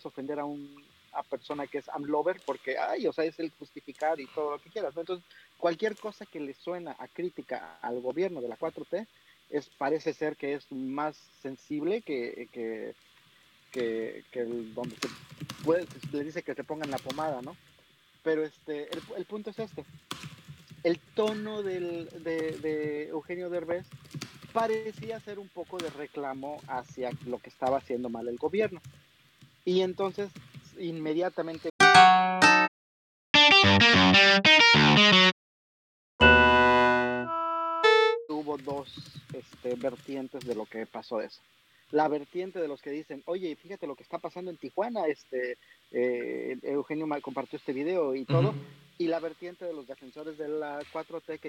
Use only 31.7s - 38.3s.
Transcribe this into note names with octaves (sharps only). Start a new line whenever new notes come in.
G4 F#5
F#3 C#5 F#5
D#4 A4
D4
G4
G2
A#3
F#2
G3
D#4
A#4
D2
G#3
F#3
D#2 B2 B4 F#6 E7 F#7
E4
A4 A#4